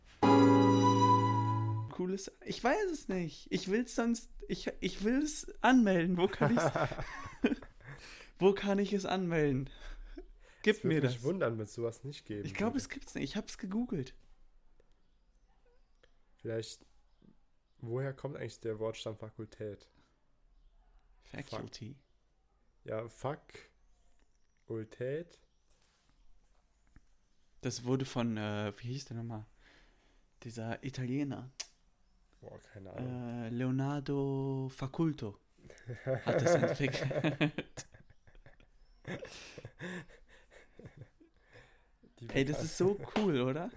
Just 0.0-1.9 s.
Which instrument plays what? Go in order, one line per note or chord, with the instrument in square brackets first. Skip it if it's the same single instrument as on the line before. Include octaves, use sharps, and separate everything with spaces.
[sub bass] A2 [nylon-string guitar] G3 B3 G#4 [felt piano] C#4 [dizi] B5